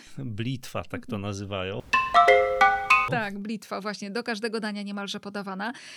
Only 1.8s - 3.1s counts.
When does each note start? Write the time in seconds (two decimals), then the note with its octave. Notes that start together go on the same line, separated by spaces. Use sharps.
1.93 C6 A6 E7
2.14 F5 D6 E6
2.28 G#4 C5 B6 C7
2.61 G5 D6 F#6 B6
2.90 C6 D#6 C#7 D#7 E7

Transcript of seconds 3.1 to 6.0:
Tak, blitwa, właśnie. Do każdego dania niemalże podawana.